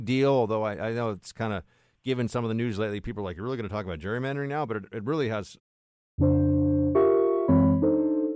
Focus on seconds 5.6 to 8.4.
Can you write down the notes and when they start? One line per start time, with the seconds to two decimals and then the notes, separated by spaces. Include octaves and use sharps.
6.18 F2 C#3 D4 C5
6.95 F4 G4 A#4 E5 C#6
7.48 F#2 E3 G#3 C4 C#5 B5
7.82 D4 D#4 A4 C5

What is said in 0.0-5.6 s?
deal. Although I, I know it's kind of given some of the news lately, people are like, "You're really going to talk about gerrymandering now?" But it, it really has.